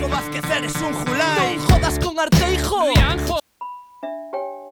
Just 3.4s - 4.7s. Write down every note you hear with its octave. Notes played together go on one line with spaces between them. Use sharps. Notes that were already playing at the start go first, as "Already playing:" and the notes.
B5
D4 E5
G4 C#5 G5 G#5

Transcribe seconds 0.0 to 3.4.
Paco Vázquez eres un julai Non jodas con Arteijo. Rianjo.